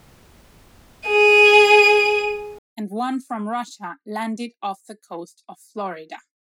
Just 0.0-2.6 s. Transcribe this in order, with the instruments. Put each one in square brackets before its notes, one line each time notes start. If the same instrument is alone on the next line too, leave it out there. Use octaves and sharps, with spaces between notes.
[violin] G#4 D#7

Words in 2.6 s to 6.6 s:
and one from Russia landed off the coast of Florida.